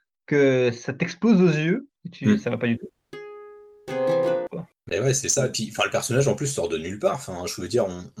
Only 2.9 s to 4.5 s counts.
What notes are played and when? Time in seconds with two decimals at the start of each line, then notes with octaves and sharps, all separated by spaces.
3.13 G#4
3.88 C3 B3 G#4 C5
4.07 E3 E4 G#5
4.23 F3 A#3 D4 B4